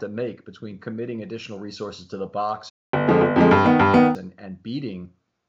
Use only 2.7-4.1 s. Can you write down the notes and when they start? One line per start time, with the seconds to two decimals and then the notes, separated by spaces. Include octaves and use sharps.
2.93 G1
3.07 F2 D3 F3 G#3
3.21 G1
3.36 F2 D3 F3 G#3
3.51 G2
3.65 D#3 B3
3.79 G2
3.93 D#3 B3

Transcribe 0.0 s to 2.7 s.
to make between committing additional resources to the box